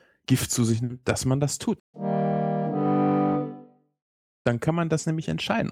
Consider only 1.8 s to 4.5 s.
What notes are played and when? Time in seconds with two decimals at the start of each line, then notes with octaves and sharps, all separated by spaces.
1.96 D#3 G3 A#3
2.66 D3 G3 B3